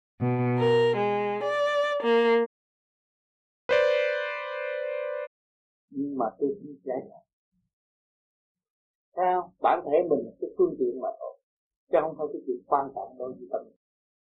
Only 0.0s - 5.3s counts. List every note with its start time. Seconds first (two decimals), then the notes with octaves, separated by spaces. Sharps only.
0.21 B2
0.59 A#4
0.96 G#3
1.44 D5
2.03 A#3
3.69 B4 C5 D5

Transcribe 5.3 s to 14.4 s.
nhưng mà tôi cũng giải thoát sao? Bản thể mình là cái phương tiện mà thôi, chứ không phải cái chuyện quan trọng đối với tâm.